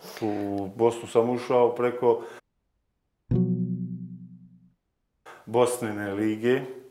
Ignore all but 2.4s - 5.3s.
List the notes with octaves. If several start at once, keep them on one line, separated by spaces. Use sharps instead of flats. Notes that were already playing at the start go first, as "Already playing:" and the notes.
B2 F3 F#3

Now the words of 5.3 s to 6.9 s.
Bosnine lige,